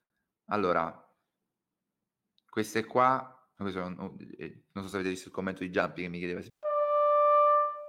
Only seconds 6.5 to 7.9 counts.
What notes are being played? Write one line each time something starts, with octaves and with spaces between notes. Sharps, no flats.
D5